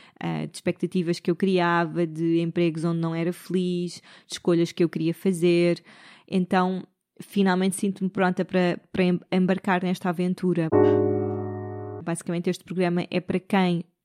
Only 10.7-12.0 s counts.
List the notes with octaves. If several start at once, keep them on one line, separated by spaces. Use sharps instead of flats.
G#2 G#3 D4 F#4